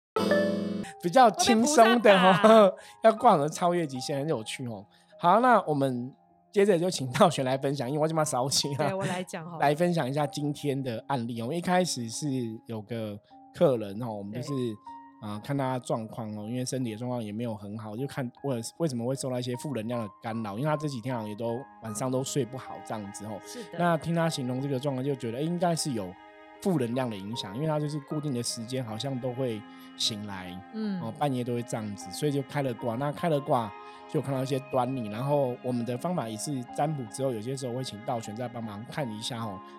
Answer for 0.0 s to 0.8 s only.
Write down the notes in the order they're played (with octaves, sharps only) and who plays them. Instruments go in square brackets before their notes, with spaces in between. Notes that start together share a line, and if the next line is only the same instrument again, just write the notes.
[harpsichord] G#2 F#3 B3 E4 [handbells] A4
[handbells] D5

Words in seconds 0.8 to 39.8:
比较轻松的菩萨哦， 要挂什么超越极限，很有趣哦。好，那我们接着就请道玄来分享，因为我这么少请啊对，我来讲哈。来分享一下今天的案例哦。我们一开始是有个客人哦，我们就是啊、看他的状况哦，因为身体的状况也没有很好，就看为为什么会受到一些负能量的干扰，因为他这几天好像也都晚上都睡不好这样子哦。是的，那听他形容这个状况，就觉得、诶应该是有负能量的影响，因为他就是固定的时间好像都会醒来，嗯哦，半夜都会这样子，所以就开了卦。那开了卦就看到一些端倪，然后我们的方法也是占卜之后，有些时候会请道玄再帮忙看一下哦